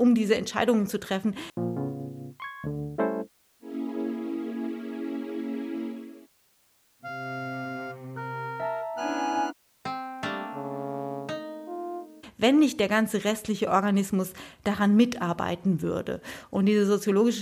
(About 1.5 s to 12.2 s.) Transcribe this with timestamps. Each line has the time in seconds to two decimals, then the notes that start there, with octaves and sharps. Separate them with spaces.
1.57 A#2 F3
1.77 A2 C#3 B3 F4
2.40 C6 C#6 G#6
2.64 D2 D3
2.98 G3 A3 C#4 E4 A4 C5
3.59 A#3 C#4 E4 G#4
7.04 C3 F5
8.16 A#4 F#6
8.60 E5 A5 A#5
8.97 B3 C#4 D4 E4 G#5 F6 F#6
9.85 C4
10.23 G3 A3 A#3 D4
10.54 C#3
11.29 D#4
11.67 F4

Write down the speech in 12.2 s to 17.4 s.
wenn nicht der ganze restliche Organismus daran mitarbeiten würde. Und diese soziologische